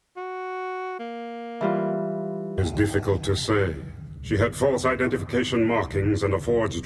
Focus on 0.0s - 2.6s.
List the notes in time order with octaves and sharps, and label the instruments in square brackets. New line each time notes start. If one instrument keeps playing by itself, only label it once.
[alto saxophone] F#4
A#3
[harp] E3 G3 F4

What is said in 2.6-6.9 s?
is difficult to say. She had false identification markings and a forged